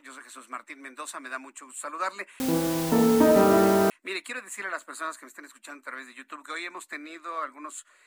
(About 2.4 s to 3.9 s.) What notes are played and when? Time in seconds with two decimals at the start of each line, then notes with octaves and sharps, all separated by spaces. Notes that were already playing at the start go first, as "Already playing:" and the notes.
Already playing: C4
2.48 E3
2.92 A#3 A4
3.20 D#4
3.36 G3
3.50 E4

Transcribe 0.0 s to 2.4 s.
Yo soy Jesús Martín Mendoza. Me da mucho gusto saludarle.